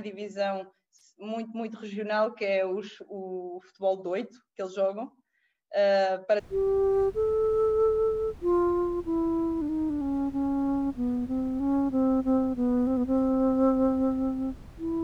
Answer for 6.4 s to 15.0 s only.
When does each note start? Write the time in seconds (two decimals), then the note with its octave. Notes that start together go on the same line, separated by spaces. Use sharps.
6.52 G4
7.15 A4
8.42 F4
9.05 E4
9.62 D4
9.69 D#4
9.90 D4
10.01 C#4
10.32 C#4
10.96 B3
11.28 C4
11.60 C#4
11.91 C4
12.24 C4
12.56 B3
12.87 C4
12.97 B3
13.07 C4
14.78 E4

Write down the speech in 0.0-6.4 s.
divisão muito, muito regional que é os, o futebol de oito que eles jogam uh, para